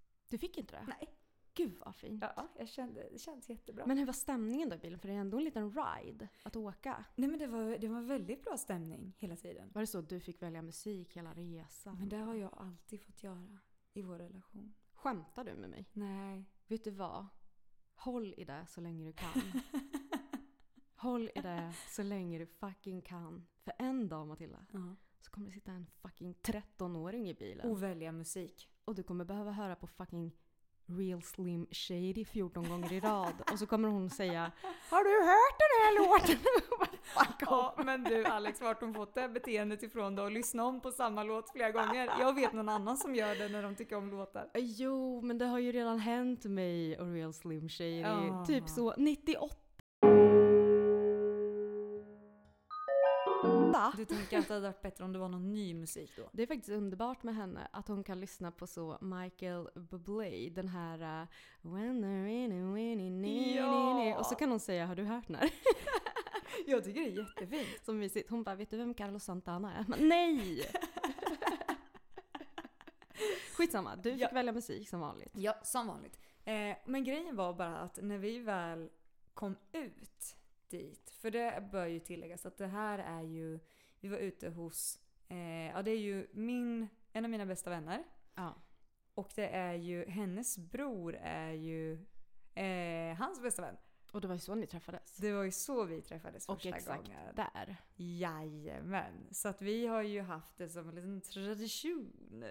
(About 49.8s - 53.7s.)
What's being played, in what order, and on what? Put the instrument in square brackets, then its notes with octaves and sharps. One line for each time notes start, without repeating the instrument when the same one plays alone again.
[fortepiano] C#2 G#2 [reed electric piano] G#4
[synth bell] D#6
C#5
F#5 A5 B5 G6 F7
F#4 G4 F#5 B5 C#6
F#3 A3 A#3 A#4 C#6 F#6
C#4 E4